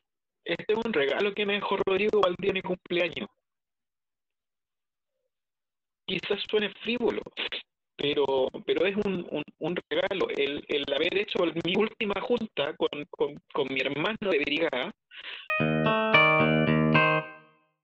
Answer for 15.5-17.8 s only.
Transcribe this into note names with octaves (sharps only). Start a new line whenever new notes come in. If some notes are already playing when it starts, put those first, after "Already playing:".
Already playing: D#5
D#2
A3
D#3 D5
D#2
D#2
D#3 C5